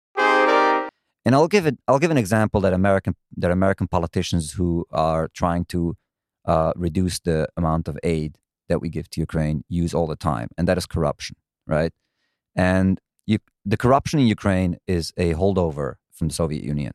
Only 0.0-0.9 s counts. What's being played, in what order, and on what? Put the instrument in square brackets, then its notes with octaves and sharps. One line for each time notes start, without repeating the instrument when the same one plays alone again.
[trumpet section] C4 D#4 G4 G#4 C5
A#4 D5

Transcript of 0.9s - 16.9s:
And I'll give it I'll give an example that American that American politicians who are trying to uh, reduce the amount of aid that we give to Ukraine use all the time, and that is corruption, right? And you, the corruption in Ukraine is a holdover from the Soviet Union.